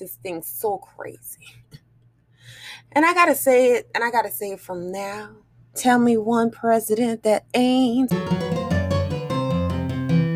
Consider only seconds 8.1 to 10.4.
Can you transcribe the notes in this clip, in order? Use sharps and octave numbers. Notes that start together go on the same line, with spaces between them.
F#3 A4
A#4
F#3
B4
A#3 C5
F#2 D5
D3 C#5
D3 B4
C3 C5
F2
C3
C3
E3